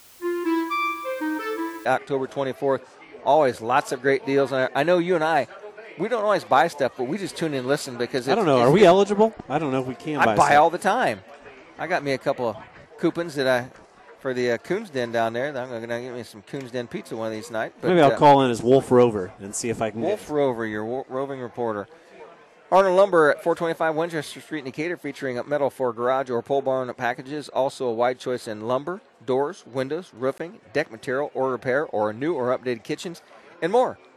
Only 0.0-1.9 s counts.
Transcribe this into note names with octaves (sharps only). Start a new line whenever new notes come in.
F4
E4
D6
C5
D#4
A4
E4